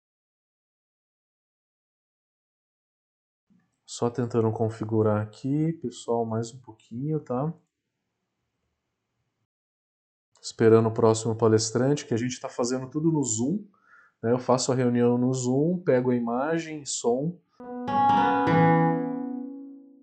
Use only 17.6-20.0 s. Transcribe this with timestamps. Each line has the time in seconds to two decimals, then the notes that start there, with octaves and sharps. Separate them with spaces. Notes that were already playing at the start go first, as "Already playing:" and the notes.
Already playing: B3
17.88 C#4
18.09 A#3
18.17 B3
18.47 E3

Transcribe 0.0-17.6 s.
Só tentando configurar aqui, pessoal, mais um pouquinho, tá? Esperando o próximo palestrante, que a gente está fazendo tudo no Zoom. Né? Eu faço a reunião no Zoom, pego a imagem, som